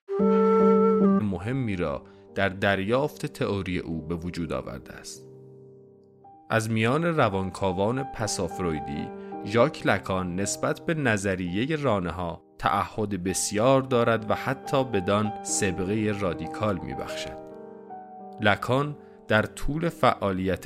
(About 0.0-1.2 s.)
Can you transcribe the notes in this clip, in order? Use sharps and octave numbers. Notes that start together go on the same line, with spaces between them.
G4
G3 A4
G3
G3 G4 A4